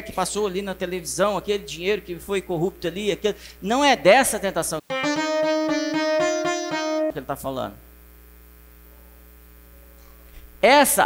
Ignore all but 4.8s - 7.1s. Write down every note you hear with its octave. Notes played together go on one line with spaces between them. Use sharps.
C4
D4
D#4
D#4
D4
D#4
F4
F4
D#4